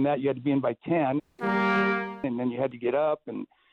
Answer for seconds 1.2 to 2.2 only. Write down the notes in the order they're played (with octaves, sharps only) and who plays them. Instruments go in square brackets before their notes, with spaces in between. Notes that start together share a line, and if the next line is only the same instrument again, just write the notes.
[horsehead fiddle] G3 [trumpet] A#3